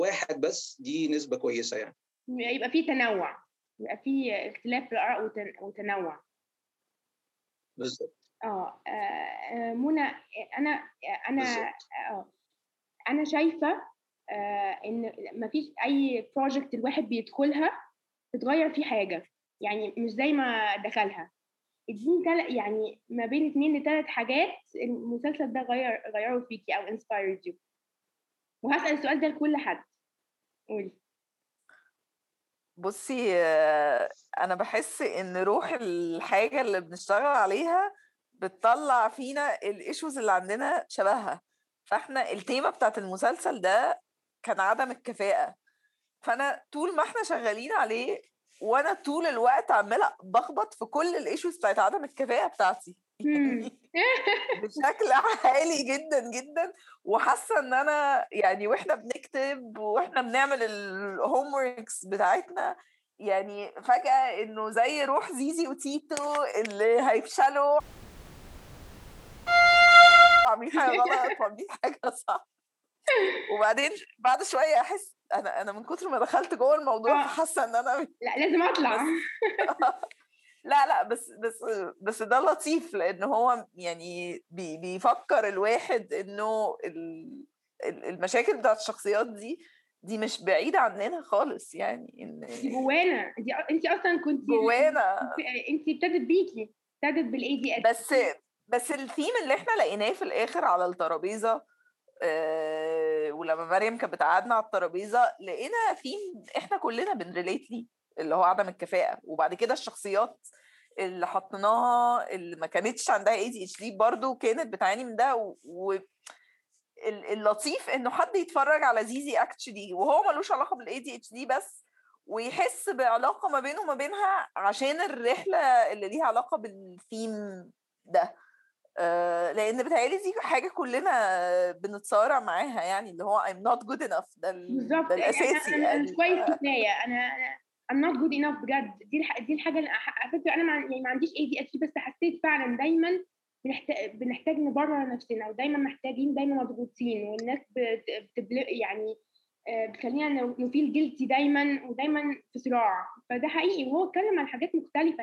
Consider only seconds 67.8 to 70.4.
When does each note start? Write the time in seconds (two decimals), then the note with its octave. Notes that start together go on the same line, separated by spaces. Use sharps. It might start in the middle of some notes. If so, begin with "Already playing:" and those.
69.49 F5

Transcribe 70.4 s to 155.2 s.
عاملين حاجة غلط وعاملين حاجة صح. وبعدين بعد شوية أحس أنا أنا من كتر ما دخلت جوه الموضوع حاسة إن أنا لا لازم أطلع. لا لا بس بس بس ده لطيف لأن هو يعني بي بيفكر الواحد إنه المشاكل بتاعت الشخصيات دي دي مش بعيدة عننا خالص يعني إن دي جوانا. دي انت أصلا كنت جوانا. انت ابتدت بيكي ابتدت بال AD بس بس الثيم اللي إحنا لقيناه في الآخر على الترابيزة أه ولما مريم كانت بتقعدنا على الترابيزة لقينا ثيم إحنا كلنا بن relate ليه اللي هو عدم الكفاءة. وبعد كده الشخصيات اللي حطيناها اللي ما كانتش عندها ADHD برضه كانت بتعاني من ده. و... اللطيف إنه حد يتفرج على زيزي actually وهو ملوش علاقة بال ADHD بس ويحس بعلاقة ما بينه وما بينها عشان الرحلة اللي ليها علاقة بالثيم ده. آه لأن بتهيألي دي حاجة كلنا بنتصارع معاها يعني اللي هو I'm not good enough ده, بالظبط. ده الاساسي أنا, أنا, أنا مش كويس كفايه أنا I'm not good enough بجد. دي. دي الحاجة اللي على فكرة أنا يعني ما عنديش ADH بس حسيت فعلا دايما بنحتاج بنحتاج نبرر نفسنا ودايما محتاجين دايما مضغوطين والناس بت... بتبل... يعني آه، بتخلينا نفيل جلتي دايما ودايما في صراع. فده حقيقي. وهو اتكلم عن حاجات مختلفة